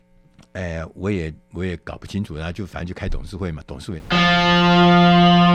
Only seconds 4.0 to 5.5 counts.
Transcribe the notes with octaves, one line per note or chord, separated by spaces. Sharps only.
F3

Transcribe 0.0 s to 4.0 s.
哎，我也我也搞不清楚，然后就反正就开董事会嘛，董事会。